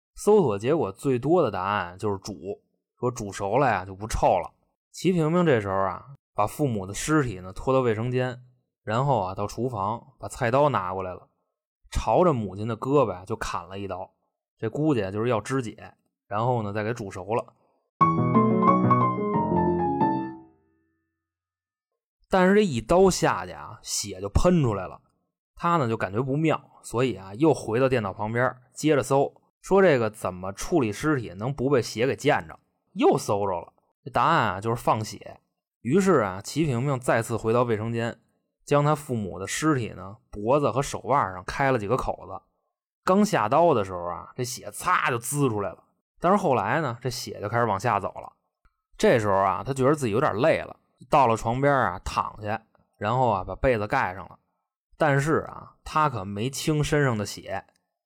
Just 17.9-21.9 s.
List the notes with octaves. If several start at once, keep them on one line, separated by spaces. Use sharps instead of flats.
E2 C#6
B2
A3 C6
F#3
C6
B1 C#6
B2
C#6
B1 C6
G#3
F1 A#5
F2
A5
F3
G#5
C#3
C2 A5